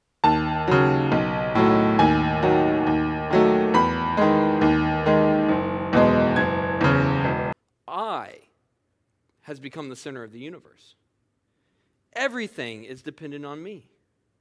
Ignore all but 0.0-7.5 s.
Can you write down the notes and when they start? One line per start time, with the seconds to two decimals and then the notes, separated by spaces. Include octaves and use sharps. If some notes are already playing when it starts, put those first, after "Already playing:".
0.24 D#2 A5
0.68 C#3 F#3
1.12 B1
1.55 A2 F#3 A3
1.99 D#2 G#5
2.43 D#3 F#3
2.86 D#2
3.30 D#3 F#3 A3
3.74 E2 B5
4.17 D#3 G#3
4.61 D#2
5.06 D#3 G#3
5.49 F#1
5.93 E2 B2 G#3
6.36 F#1 G#6
6.81 E2 C#3
7.24 E1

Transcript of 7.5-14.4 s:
I has become the center of the universe. Everything is dependent on me.